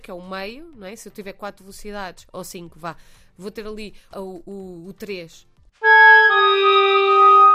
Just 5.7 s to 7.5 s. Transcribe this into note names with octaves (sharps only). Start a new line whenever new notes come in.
A4 G#6
G4 D#6
D#6